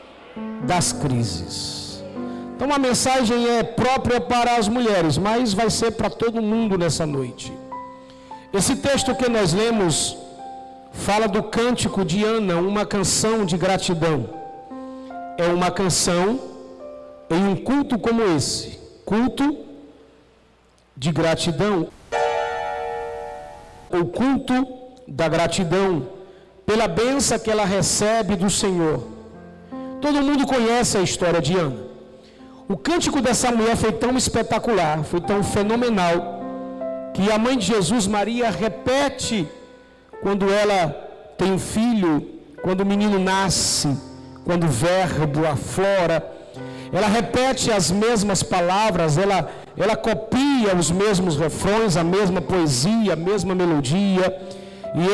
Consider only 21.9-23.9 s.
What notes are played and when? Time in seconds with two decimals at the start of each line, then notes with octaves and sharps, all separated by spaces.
22.12 A#4 D5 E5 F#5 G#5 A5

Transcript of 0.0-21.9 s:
das crises. Então a mensagem é própria para as mulheres, mas vai ser para todo mundo nessa noite. Esse texto que nós lemos fala do cântico de Ana, uma canção de gratidão. É uma canção em um culto como esse, culto de gratidão,